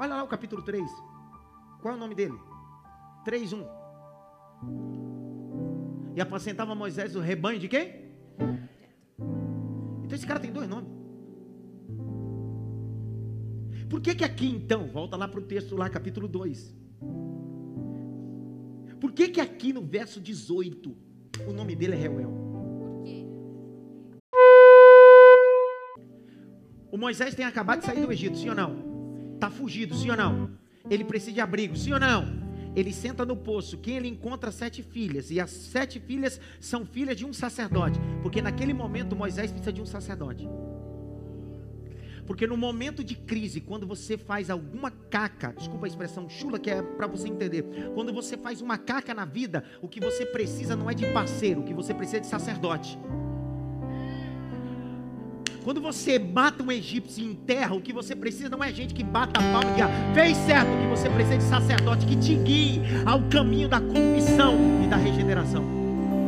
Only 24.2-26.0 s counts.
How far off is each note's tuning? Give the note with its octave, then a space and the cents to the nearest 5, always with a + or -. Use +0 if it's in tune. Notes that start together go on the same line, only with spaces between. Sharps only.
B4 +35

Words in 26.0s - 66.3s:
O Moisés tem acabado de sair do Egito, sim ou não? Está fugido, sim ou não? Ele precisa de abrigo, sim ou não? Ele senta no poço, quem ele encontra sete filhas, e as sete filhas são filhas de um sacerdote, porque naquele momento Moisés precisa de um sacerdote. Porque no momento de crise, quando você faz alguma caca, desculpa a expressão chula que é para você entender, quando você faz uma caca na vida, o que você precisa não é de parceiro, o que você precisa é de sacerdote. Quando você mata um egípcio e enterra, o que você precisa não é gente que bata a palma e diga, fez certo, o que você precisa é de sacerdote que te guie ao caminho da confissão e da regeneração.